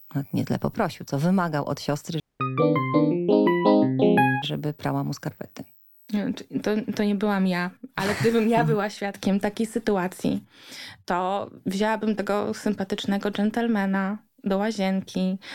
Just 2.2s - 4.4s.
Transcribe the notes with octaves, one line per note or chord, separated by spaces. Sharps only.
C3 D#6
D#3 B3 D4 D6
C3 C6
D#3 B3 D4
F3
G#3 C4 D#4
F3 B5
G#3 C4 D#4
C3
F3 G#3 C4
C3 G#5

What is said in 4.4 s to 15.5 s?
żeby prała mu skarpety. To, to nie byłam ja, ale gdybym ja była świadkiem takiej sytuacji, to wzięłabym tego sympatycznego dżentelmena, do łazienki,